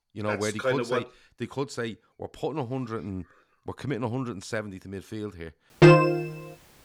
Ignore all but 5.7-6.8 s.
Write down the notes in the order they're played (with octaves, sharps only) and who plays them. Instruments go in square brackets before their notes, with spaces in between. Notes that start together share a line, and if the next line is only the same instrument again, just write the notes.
[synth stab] D#3 F4 C5 E7